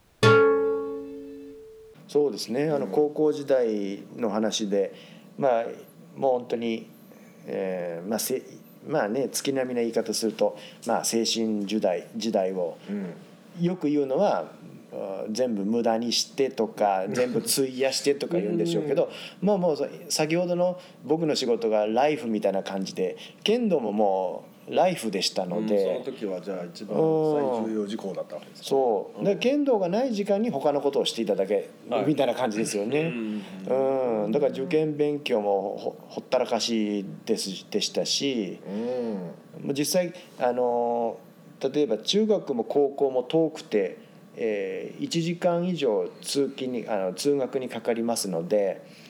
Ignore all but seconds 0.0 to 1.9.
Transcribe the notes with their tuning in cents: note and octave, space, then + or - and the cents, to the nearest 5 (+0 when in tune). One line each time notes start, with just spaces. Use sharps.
C#4 +0 A4 +0